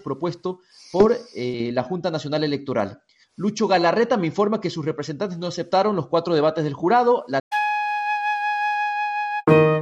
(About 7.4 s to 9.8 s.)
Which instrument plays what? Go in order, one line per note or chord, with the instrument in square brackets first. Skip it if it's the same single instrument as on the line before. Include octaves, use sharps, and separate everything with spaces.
[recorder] G#5
[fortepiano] D#3 [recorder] D#5